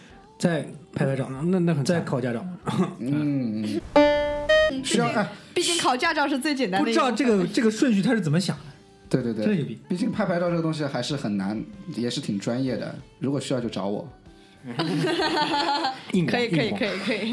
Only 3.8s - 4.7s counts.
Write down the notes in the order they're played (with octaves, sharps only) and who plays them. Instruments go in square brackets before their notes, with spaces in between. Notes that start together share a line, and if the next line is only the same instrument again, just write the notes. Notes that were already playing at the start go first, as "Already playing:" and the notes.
[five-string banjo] D4
[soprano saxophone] D#5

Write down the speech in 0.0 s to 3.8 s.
再拍拍照，那那很再考驾照。嗯，